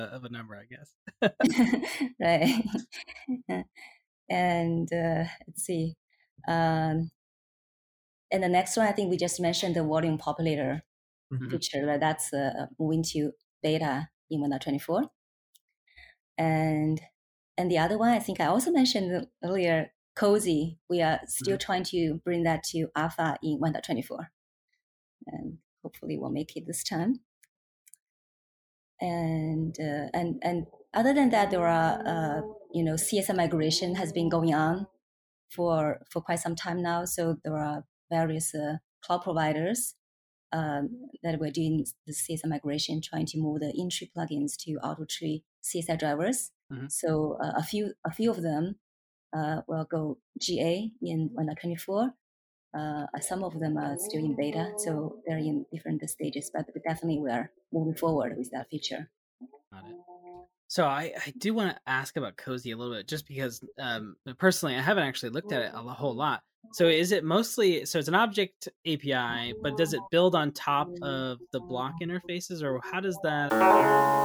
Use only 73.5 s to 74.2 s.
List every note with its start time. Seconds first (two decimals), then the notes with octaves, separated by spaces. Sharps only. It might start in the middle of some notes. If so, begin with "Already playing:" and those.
73.51 A2
73.60 F#3
73.70 G#3
73.80 C#3